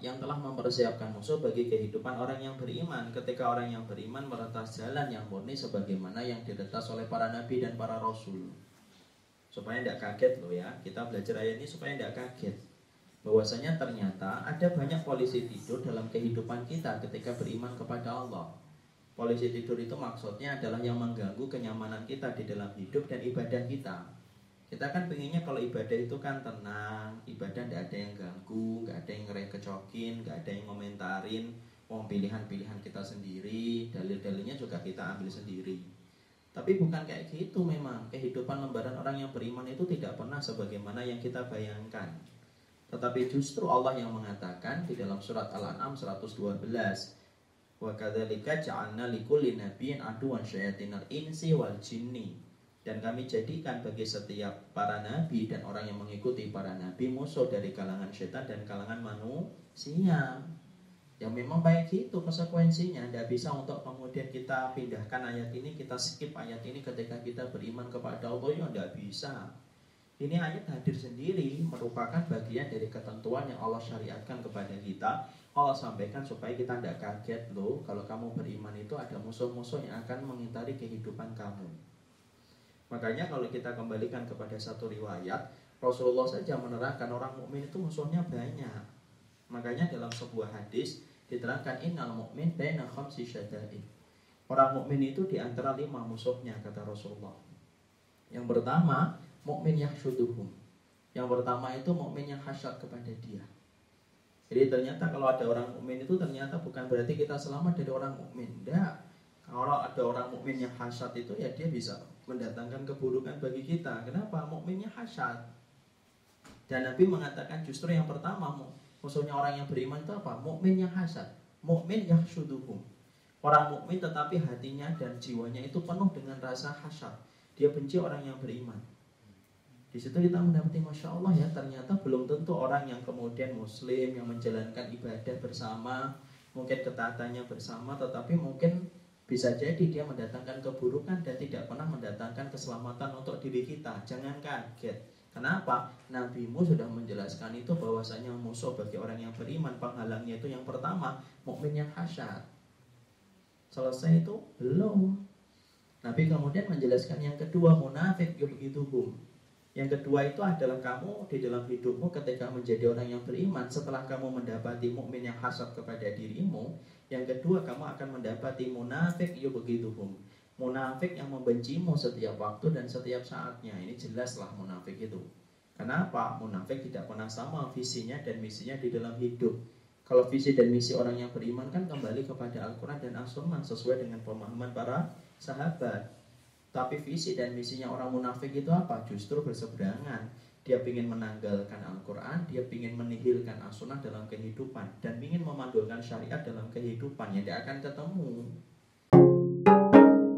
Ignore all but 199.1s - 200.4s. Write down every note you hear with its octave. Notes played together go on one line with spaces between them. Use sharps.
C#3 F3
G3 G#4
G#3 C#4 D#4 A#4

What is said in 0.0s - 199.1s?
yang telah mempersiapkan musuh bagi kehidupan orang yang beriman ketika orang yang beriman meretas jalan yang murni sebagaimana yang diretas oleh para nabi dan para rasul. Supaya tidak kaget loh ya, kita belajar ayat ini supaya tidak kaget. Bahwasanya ternyata ada banyak polisi tidur dalam kehidupan kita ketika beriman kepada Allah. Polisi tidur itu maksudnya adalah yang mengganggu kenyamanan kita di dalam hidup dan ibadah kita. Kita kan pengennya kalau ibadah itu kan tenang, ibadah tidak ada yang ganggu, nggak ada yang ngerekecokin, nggak ada yang ngomentarin, mau pilihan-pilihan kita sendiri, dalil-dalilnya juga kita ambil sendiri. Tapi bukan kayak gitu memang. Kehidupan lembaran orang yang beriman itu tidak pernah sebagaimana yang kita bayangkan. Tetapi justru Allah yang mengatakan di dalam surat Al-An'am 112, "Wa kadzalika ja'alna likulli nabiyyin aduwan syayatinal insi wal jinni." dan kami jadikan bagi setiap para nabi dan orang yang mengikuti para nabi musuh dari kalangan setan dan kalangan manusia yang memang baik itu konsekuensinya. Tidak bisa untuk kemudian kita pindahkan ayat ini kita skip ayat ini ketika kita beriman kepada Allah. Ya tidak bisa. Ini ayat hadir sendiri merupakan bagian dari ketentuan yang Allah syariatkan kepada kita. Allah sampaikan supaya kita tidak kaget loh kalau kamu beriman itu ada musuh-musuh yang akan mengintari kehidupan kamu. Makanya kalau kita kembalikan kepada satu riwayat, Rasulullah saja menerangkan orang mukmin itu musuhnya banyak. Makanya dalam sebuah hadis diterangkan innal mukmin baina khamsi syada'in. Orang mukmin itu di antara lima musuhnya kata Rasulullah. Yang pertama, mukmin yang syuduhum. Yang pertama itu mukmin yang hasad kepada dia. Jadi ternyata kalau ada orang mukmin itu ternyata bukan berarti kita selamat dari orang mukmin. Tidak. Kalau ada orang mukmin yang hasad itu ya dia bisa mendatangkan keburukan bagi kita. Kenapa? Mukminnya hasad. Dan Nabi mengatakan justru yang pertama musuhnya orang yang beriman itu apa? Mukmin yang hasad. Mukmin yang syuduhum. Orang mukmin tetapi hatinya dan jiwanya itu penuh dengan rasa hasad. Dia benci orang yang beriman. Di situ kita mendapati masya Allah ya ternyata belum tentu orang yang kemudian muslim yang menjalankan ibadah bersama mungkin ketaatannya bersama tetapi mungkin bisa jadi dia mendatangkan keburukan dan tidak pernah mendatangkan keselamatan untuk diri kita. Jangan kaget. Kenapa? Nabimu sudah menjelaskan itu bahwasanya musuh bagi orang yang beriman penghalangnya itu yang pertama mukmin yang hasad. Selesai itu belum. Nabi kemudian menjelaskan yang kedua munafik begitu yang kedua itu adalah kamu di dalam hidupmu ketika menjadi orang yang beriman setelah kamu mendapati mukmin yang hasad kepada dirimu, yang kedua kamu akan mendapati munafik yubghidhum. Munafik yang membencimu setiap waktu dan setiap saatnya. Ini jelaslah munafik itu. Kenapa? Munafik tidak pernah sama visinya dan misinya di dalam hidup. Kalau visi dan misi orang yang beriman kan kembali kepada Al-Quran dan As-Sunnah sesuai dengan pemahaman para sahabat. Tapi visi dan misinya orang munafik itu apa? Justru berseberangan. Dia ingin menanggalkan Al-Quran, dia ingin menihilkan as-sunnah dalam kehidupan, dan ingin memandulkan syariat dalam kehidupan yang dia akan ketemu.